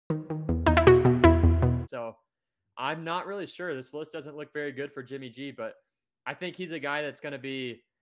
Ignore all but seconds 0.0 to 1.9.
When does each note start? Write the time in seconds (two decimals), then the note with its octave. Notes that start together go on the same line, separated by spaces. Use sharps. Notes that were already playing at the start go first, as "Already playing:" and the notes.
0.10 D#3
0.30 D#3
0.49 E2
0.67 E2 D#4
0.77 E4
0.87 B2 F#4
1.05 B2
1.24 E2 E4
1.43 E2
1.62 B2